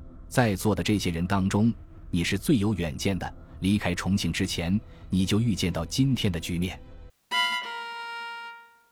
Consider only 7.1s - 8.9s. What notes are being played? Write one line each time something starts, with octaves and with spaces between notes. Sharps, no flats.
F5 B5
A#4